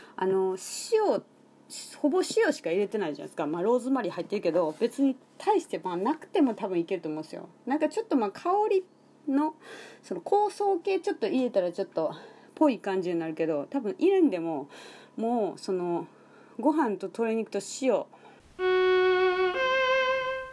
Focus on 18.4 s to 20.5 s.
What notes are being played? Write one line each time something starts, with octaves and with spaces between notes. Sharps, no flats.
F#4
C5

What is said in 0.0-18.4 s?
あの塩ほぼ塩しか入れてないじゃないですか、まあ、ローズマリー入ってるけど別に対してまあなくても多分いけると思うんですよ。なんかちょっとまあ香りのその香草系ちょっと入れたらちょっとぽい感じになるけど多分入れんでももうそのご飯と鶏肉と塩